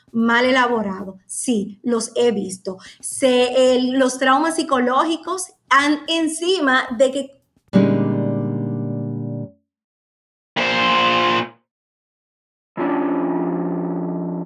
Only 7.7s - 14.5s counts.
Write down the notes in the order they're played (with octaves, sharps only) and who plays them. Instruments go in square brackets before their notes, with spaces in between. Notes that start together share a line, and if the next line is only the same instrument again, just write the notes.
[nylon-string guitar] A#2 D3 G3 G#3 C#4 D#4
[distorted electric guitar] A#2 C5
[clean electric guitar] F2 F3 C#4 D4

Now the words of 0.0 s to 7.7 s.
mal elaborado. Sí, los he visto. Se, los traumas psicológicos han encima de que,